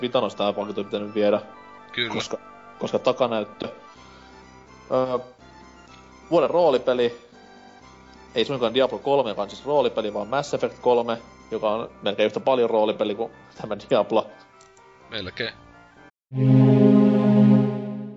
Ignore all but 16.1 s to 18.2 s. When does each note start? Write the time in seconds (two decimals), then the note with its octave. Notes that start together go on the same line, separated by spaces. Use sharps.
16.30 C3 G#3